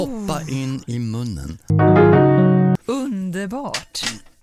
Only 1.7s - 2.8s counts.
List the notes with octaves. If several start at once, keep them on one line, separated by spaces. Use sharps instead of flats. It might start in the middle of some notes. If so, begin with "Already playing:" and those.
Already playing: G#2 D#3
D#4 F#4
F#3
F4 G#4
C#3 D#4 F#4
F#3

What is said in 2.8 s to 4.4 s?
Underbart.